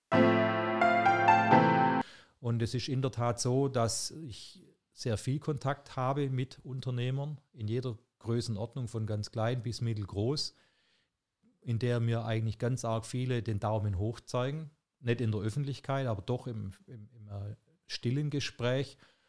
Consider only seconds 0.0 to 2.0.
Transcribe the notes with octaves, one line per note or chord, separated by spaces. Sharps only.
A2 F3 A3 C4 E5
F5
G5
A5
C3 E3 A3 C4 G5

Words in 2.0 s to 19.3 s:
Und es ist in der Tat so, dass ich sehr viel Kontakt habe mit Unternehmern in jeder Größenordnung von ganz klein bis mittelgroß, in der mir eigentlich ganz arg viele den Daumen hoch zeigen. Nicht in der Öffentlichkeit, aber doch im, im, im äh, stillen Gespräch.